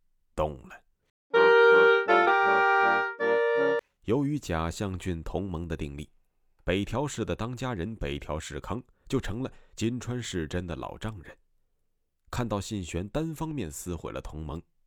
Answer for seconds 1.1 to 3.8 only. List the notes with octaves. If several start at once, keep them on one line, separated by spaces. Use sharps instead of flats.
G2 F3 C#4 G4 A#4
G2 F3 C#4
A2 G3 C#4 F4 A4
G4 A#4
A2 G3 C#4
A#2 G3 A#3 D4
A#2 G3 A#3 D4 A#4 D5
C#3 F3 C#4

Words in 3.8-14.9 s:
由于甲相郡同盟的订立，北条氏的当家人北条氏康就成了金川氏真的老丈人。看到信玄单方面撕毁了同盟。